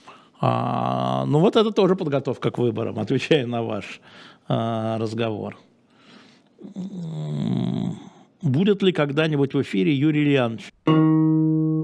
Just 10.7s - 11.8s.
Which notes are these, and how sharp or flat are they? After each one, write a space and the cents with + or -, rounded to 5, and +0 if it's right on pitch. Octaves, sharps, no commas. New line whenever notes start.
D#3 +20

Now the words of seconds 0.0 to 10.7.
А, ну вот это тоже подготовка к выборам, отвечая на ваш а, разговор. Будет ли когда-нибудь в эфире Юрий Ильянович?